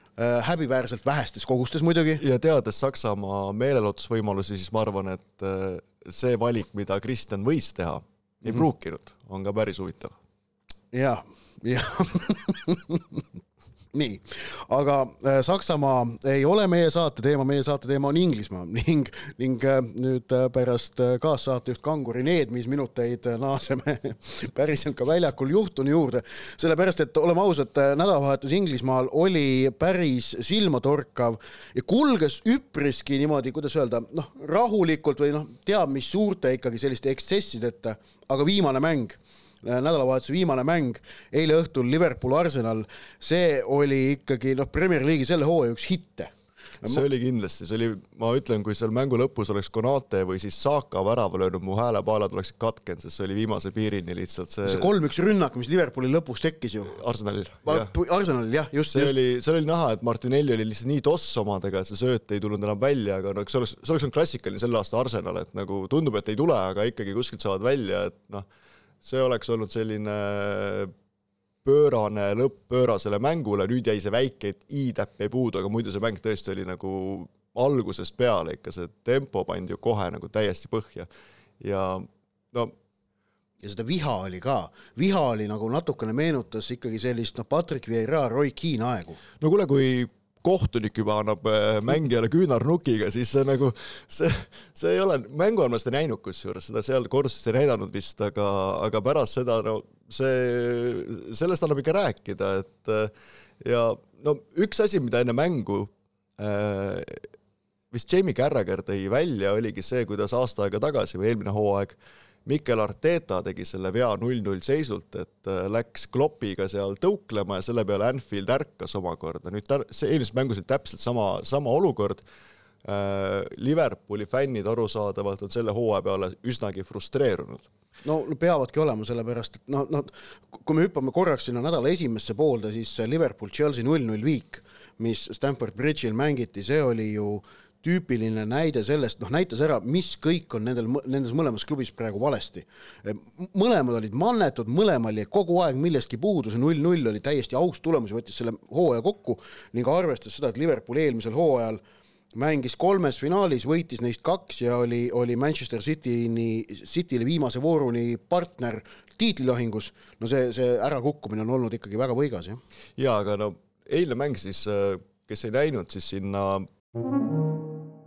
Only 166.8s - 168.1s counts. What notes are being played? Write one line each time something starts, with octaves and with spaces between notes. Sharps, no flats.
A#2
C4
C#4
A3
D#3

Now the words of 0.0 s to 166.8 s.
Äh, häbiväärselt vähestes kogustes muidugi. ja teades Saksamaa meelelahutusvõimalusi, siis ma arvan, et äh, see valik, mida Kristjan võis teha, ei Mhm. pruukinud, on ka päris huvitav. jah, jah nii, aga äh, Saksamaa ei ole meie saate teema, meie saate teema on Inglismaa. Ning, ning äh, nüüd äh, pärast kaassaatejuht Kanguri needmisminuteid äh, naaseme päriselt ka väljakul juhtunu juurde. sellepärast, et oleme ausad, nädalavahetus Inglismaal oli päris silmatorkav ja kulges üpriski niimoodi, kuidas öelda, noh, rahulikult või noh, teab mis suurte ikkagi selliste ekstsessideta, aga viimane mäng nädalavahetuse viimane mäng, eile õhtul Liverpool Arsenal, see oli ikkagi noh, Premier League'i selle hooaja üks hitte. see oli kindlasti, see oli, ma ütlen, kui seal mängu lõpus oleks Konate või siis Saaka värava löönud, mu häälepaalad oleksid katkenud, sest see oli viimase piirini lihtsalt see, see kolm-üks rünnak, mis Liverpooli lõpus tekkis ju. Arsenalil. Arsenalil jah, just, see just. oli, seal oli näha, et Martinelli oli lihtsalt nii toss omadega, et see sööt ei tulnud enam välja, aga no eks see oleks, see oleks olnud klassikaline selle aasta Arsenal, et nagu tundub, et ei tule, aga ikkagi kuskilt saavad välja, et noh, see oleks olnud selline pöörane lõpp pöörasele mängule, nüüd jäi see väike, et i-täpp jäi puudu, aga muidu see mäng tõesti oli nagu algusest peale ikka, see tempo pandi ju kohe nagu täiesti põhja. ja no ja seda viha oli ka, viha oli nagu natukene meenutas ikkagi sellist noh, Patrick Vieira, Roy Keane aegu. no kuule, kui kohtunik juba annab äh, mängijale küünarnukiga, siis see nagu, see, see ei ole, mängu on ma seda näinud kusjuures, seda seal kordselt ei näidanud vist, aga, aga pärast seda no see, sellest annab ikka rääkida, et äh, ja no üks asi, mida enne mängu äh, vist Jamie Carragher tõi välja, oligi see, kuidas aasta aega tagasi või eelmine hooaeg Mikel Arteta tegi selle vea null-null seisult, et äh, läks Kloppiga seal tõuklema ja selle peale Anfield ärkas omakorda, nüüd tar-, see eelmises mängus oli täpselt sama, sama olukord, Liverpooli fännid arusaadavalt on selle hooaja peale üsnagi frustreerunud. No peavadki olema, sellepärast et noh, noh, kui me hüppame korraks sinna nädala esimesse poolde, siis Liverpool-Chelsea null-null viik, mis Stamford Bridge'il mängiti, see oli ju tüüpiline näide sellest, noh näitas ära, mis kõik on nendel, nendes mõlemas klubis praegu valesti. mõlemad olid mannetud, mõlemal jäi kogu aeg millestki puudu, see null-null oli täiesti aus tulemus võttis selle hooaja kokku ning arvestas seda, et Liverpool eelmisel hooajal mängis kolmes finaalis, võitis neist kaks ja oli, oli Manchester City'ni, City'le viimase vooruni partner tiitlilahingus. no see, see ärakukkumine on olnud ikkagi väga võigas, jah. jaa, aga no eilne mäng siis, kes ei näinud, siis sinna